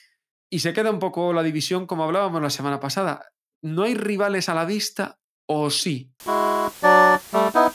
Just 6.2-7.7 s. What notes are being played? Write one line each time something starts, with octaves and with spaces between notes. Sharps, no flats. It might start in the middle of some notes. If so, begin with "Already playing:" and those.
G#3 E4 F#4
F#3 D4 D5
G3 A3
B3 D#4 E4